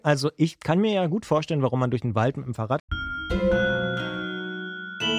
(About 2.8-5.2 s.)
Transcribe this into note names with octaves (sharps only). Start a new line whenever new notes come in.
C4 D#4 F6
F#3 G3 E4 F4 C5
F2 B2 F#3 G#3 F#6
F#3 D#4 F6
D#2 A3 E4 E7 F#7 G7